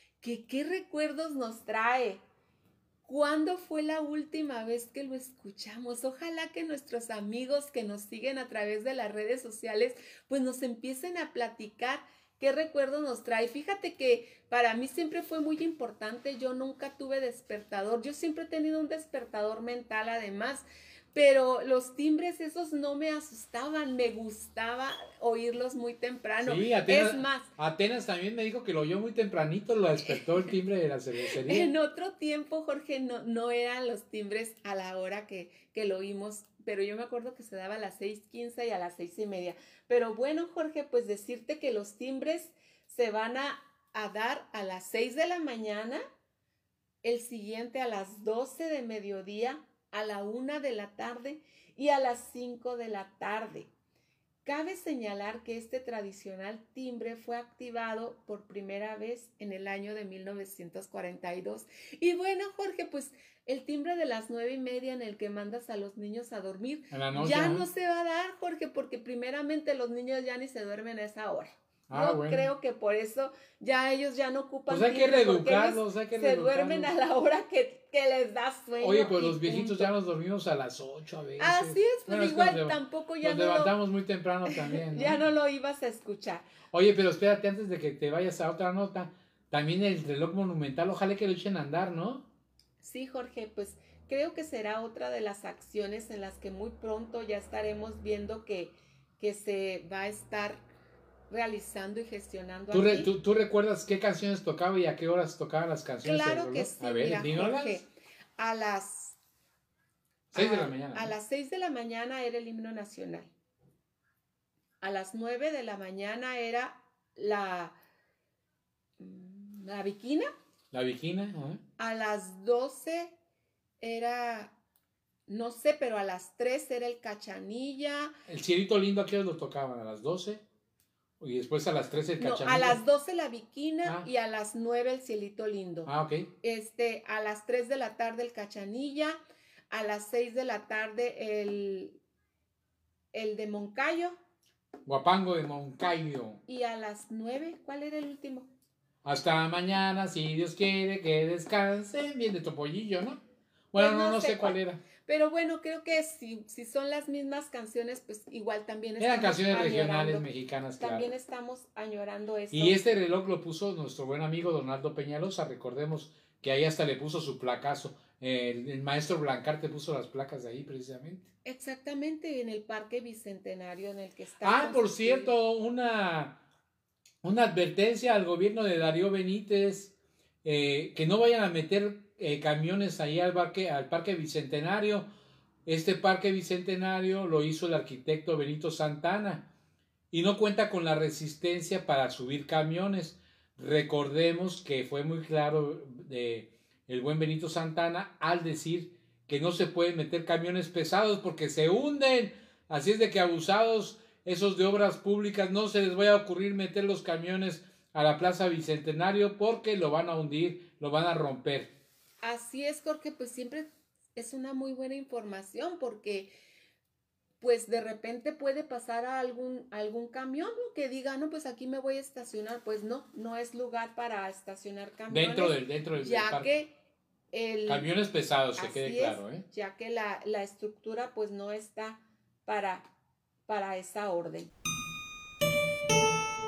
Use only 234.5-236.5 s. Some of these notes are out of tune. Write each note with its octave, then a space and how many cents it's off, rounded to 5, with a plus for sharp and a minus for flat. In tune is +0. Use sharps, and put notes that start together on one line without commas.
D#6 -20
D5 -5
A4 -5